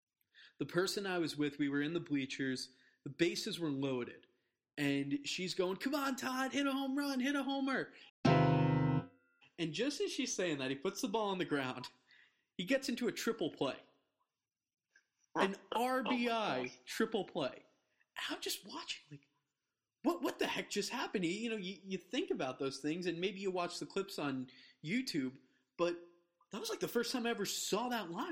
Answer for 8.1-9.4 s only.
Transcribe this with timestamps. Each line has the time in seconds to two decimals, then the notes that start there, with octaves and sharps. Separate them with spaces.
8.25 E2 C3 D#3 C4 F4 B4